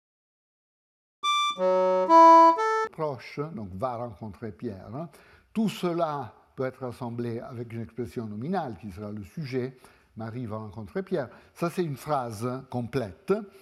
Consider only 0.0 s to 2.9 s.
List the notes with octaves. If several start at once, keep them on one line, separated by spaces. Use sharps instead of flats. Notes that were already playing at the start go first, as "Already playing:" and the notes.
D6
F#3
E4
A4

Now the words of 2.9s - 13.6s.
proche, donc va rencontrer Pierre. Tout cela peut être assemblé avec une expression nominale qui sera le sujet. Marie va rencontrer Pierre. Ça, c'est une phrase complète.